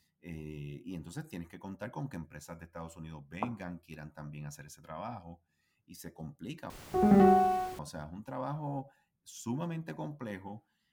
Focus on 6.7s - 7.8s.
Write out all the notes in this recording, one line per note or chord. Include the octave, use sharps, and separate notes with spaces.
F#4
G#3
G3
F#4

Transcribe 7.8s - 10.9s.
O sea, es un trabajo sumamente complejo